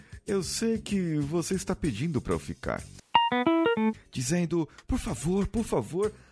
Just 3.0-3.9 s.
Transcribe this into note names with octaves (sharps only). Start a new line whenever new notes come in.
A#5
B3
E4
A#4
A3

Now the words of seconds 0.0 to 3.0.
eu sei que você está pedindo para eu ficar,